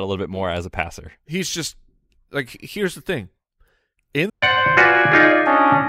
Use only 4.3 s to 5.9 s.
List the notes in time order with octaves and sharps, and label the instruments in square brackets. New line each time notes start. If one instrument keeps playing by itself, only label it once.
[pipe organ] C5 [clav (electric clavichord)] D5 F#5
[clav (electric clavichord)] F4 F#4 B4 [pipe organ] D5 G#5
[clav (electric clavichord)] D#4 F4 G#4
[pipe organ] C#4 D4 D#5